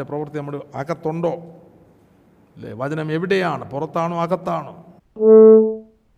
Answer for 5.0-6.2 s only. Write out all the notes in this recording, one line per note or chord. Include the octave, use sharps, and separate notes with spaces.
A3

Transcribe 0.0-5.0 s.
പ്രവൃത്തി നമ്മുടെ അകത്തുണ്ടോ? അല്ലേ? വചനം എവിടെയാണ്? പുറത്താണോ? അകത്താണോ?